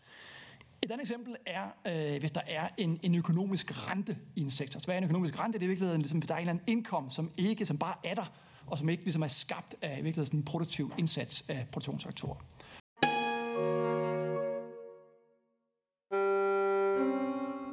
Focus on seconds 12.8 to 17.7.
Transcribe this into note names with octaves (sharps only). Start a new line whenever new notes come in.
A#3 G#5
D#3 F#4 C#5
G3
C4 C#4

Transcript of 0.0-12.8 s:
Et andet eksempel er, øh, hvis der er en, en økonomisk rente i en sektor. Så hvad er en økonomisk rente? Det er i virkeligheden, ligesom, hvis der er en eller anden indkomst, som ikke, som bare er der, og som ikke ligesom er skabt af i virkeligheden en produktiv indsats af produktionsfaktorer.